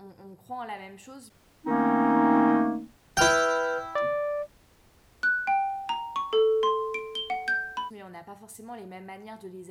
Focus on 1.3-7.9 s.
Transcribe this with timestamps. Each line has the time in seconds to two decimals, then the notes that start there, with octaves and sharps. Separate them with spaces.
1.66 D#3 A3 A#3 C4 C#4 D#4
3.17 E4 B4 G5 F6 G6
3.95 D5
5.23 F#6
5.47 G5
5.89 A#5
6.16 C#6
6.33 A4
6.63 C6
6.94 D7
7.15 G7
7.30 F#5
7.48 G6
7.77 B5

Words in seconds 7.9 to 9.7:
mais on n'a pas forcément les mêmes manières de les